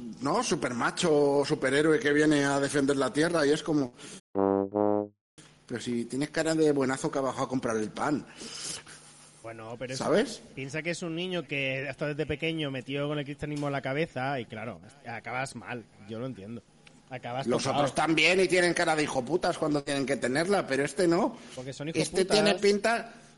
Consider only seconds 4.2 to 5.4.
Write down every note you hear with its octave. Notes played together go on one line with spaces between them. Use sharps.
G2
G#2